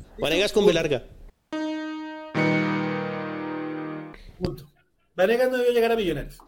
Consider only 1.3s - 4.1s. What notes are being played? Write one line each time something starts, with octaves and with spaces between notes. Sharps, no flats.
D#4
A#2 D#3 G3 D#4 B4 C#7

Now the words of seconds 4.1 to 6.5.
Punto. Vanegas no debió llegar a Millonarios.